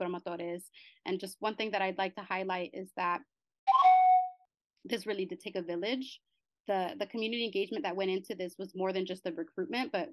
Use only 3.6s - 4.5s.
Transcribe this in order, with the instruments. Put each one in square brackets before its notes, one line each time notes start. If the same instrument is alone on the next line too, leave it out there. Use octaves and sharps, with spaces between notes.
[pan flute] G5
C6
C#6
F#5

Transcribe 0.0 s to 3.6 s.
promotores. And just one thing that I'd like to highlight is that